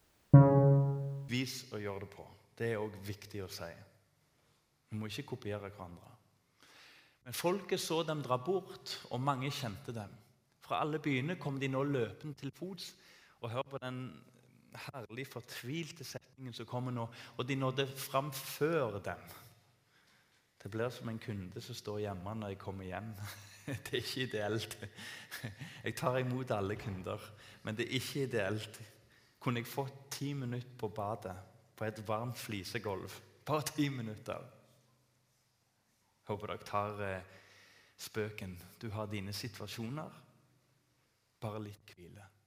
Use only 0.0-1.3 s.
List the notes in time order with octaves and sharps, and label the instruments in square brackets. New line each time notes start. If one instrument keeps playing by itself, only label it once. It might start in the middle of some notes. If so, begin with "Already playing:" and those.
[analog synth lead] C#3